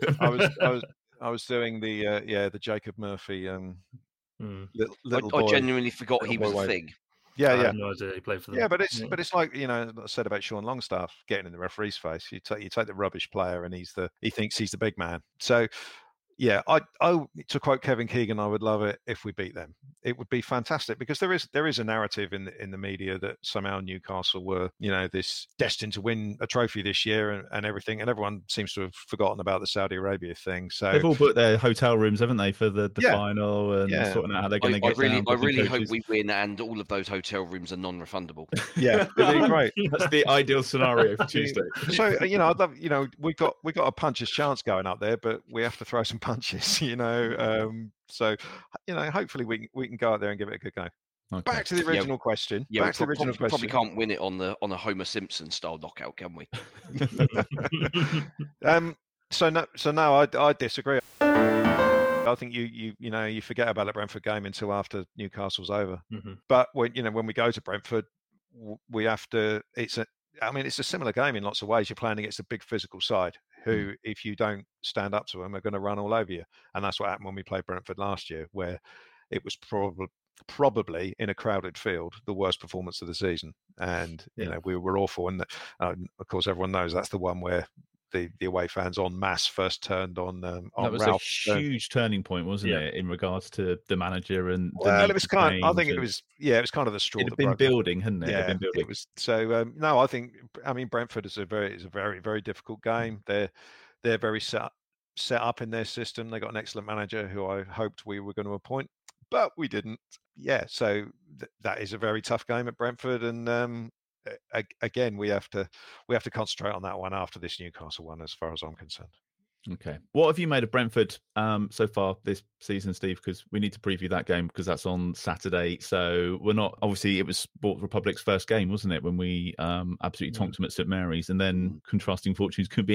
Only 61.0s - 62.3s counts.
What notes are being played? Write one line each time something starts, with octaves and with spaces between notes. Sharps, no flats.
D4
A2
E2
C5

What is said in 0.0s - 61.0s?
I was I was I was doing the uh, yeah the Jacob Murphy um little, little I, I genuinely forgot he was a thing. Yeah, I yeah. no idea he played for them. Yeah, but it's Yeah. but it's like you know I said about Sean Longstaff getting in the referee's face. You take you take the rubbish player and he's the he thinks he's the big man. So yeah, I I to quote Kevin Keegan, I would love it if we beat them. It would be fantastic because there is there is a narrative in the in the media that somehow Newcastle were you know this destined to win a trophy this year and, and everything, and everyone seems to have forgotten about the Saudi Arabia thing. So They've all booked their hotel rooms, haven't they, for the, the Yeah. final and Yeah. sorting out how they're I, going to I get really, down. I booking really hope we win, and all of those hotel rooms are non-refundable. yeah, it'd be great. That's the ideal scenario for Tuesday. so you know, I'd love, you know, we got we got a puncher's chance going up there, but we have to throw some punches, you know. Um, so you know, hopefully we can, we can go out there and give it a good go. Back to the Yeah. original question. Yeah, Back to the original prob- question. probably can't win it on the on a Homer Simpson style knockout, can we? um, so no, so no, I, I disagree.